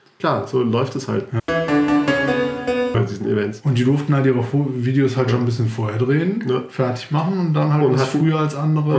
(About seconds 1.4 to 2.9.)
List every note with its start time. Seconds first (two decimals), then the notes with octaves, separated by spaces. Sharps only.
1.48 E3 E4
1.68 D3 D4
1.88 D3 D4
2.08 C#3 C#4
2.28 B3
2.67 B3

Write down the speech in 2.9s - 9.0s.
bei diesen Events. Und die durften halt ihre Videos halt schon ein bisschen vorher drehen, Ja. fertig machen und dann halt Und hatten- früher als andere.